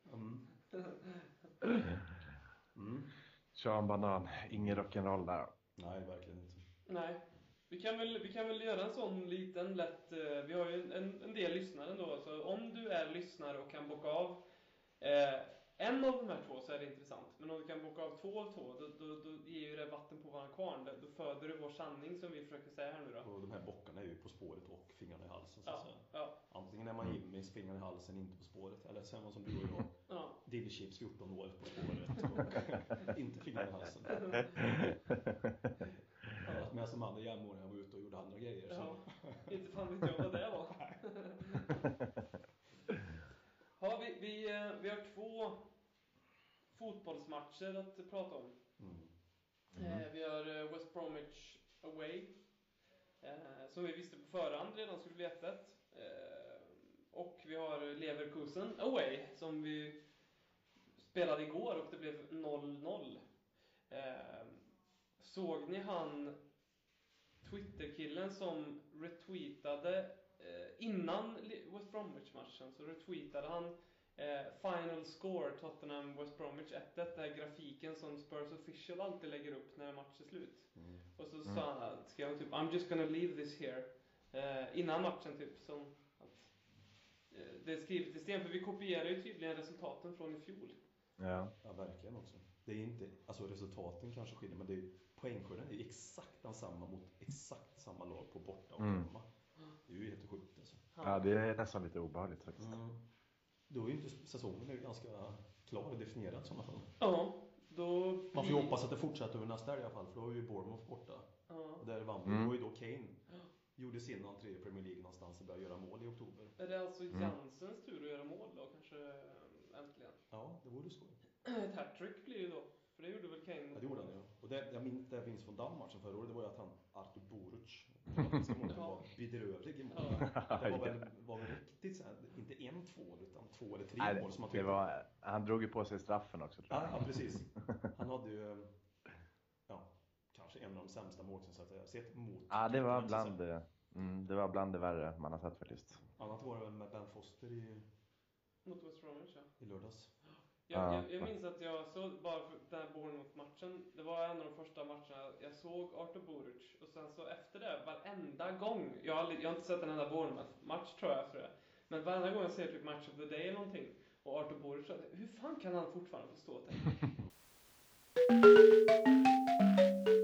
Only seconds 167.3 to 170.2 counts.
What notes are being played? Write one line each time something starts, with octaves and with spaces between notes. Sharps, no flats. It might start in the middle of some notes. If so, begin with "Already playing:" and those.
B4
A#3
G#4
A4
A4
E5
C4
G5
F5
G3
C#5
A4